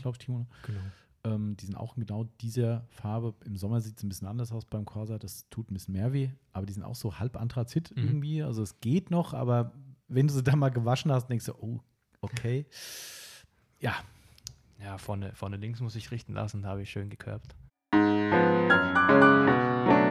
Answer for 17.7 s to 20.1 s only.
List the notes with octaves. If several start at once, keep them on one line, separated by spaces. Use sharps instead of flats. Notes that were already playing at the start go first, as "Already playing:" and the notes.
G#2
F3 B3
F#2 F6 G#6
D6 F#6
C#3 G#3 C#4
D6 F#6
B2
F#3 A3 D4